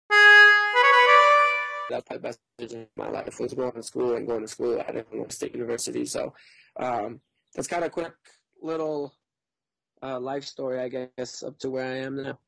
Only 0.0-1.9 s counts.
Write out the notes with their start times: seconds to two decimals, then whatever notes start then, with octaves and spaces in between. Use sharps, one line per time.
0.11 G#4
0.75 B4
0.83 C#5
0.92 B4
1.08 D5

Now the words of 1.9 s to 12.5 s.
that's probably the best decision of my life was going to school and going to school at Illinois State University. So um, that's kind of quick little uh, life story, I guess, up to where I am now.